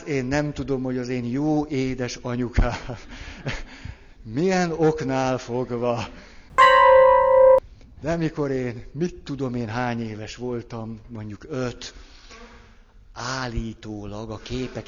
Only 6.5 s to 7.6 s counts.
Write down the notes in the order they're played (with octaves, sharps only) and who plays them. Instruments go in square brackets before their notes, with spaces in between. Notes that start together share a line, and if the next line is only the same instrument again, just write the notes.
[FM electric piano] C5 C#5 A#5 B5